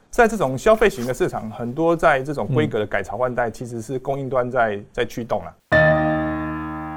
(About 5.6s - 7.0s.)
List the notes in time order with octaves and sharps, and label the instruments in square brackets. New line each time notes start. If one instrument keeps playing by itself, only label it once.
[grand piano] D#2 D#5 A6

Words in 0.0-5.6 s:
在这种消费型的市场，很多在这种规格的改朝换代，其实是供应端在在驱动了。